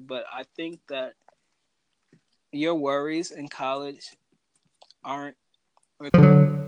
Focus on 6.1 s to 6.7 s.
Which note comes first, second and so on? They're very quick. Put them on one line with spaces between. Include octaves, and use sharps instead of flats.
F3 D3 F#3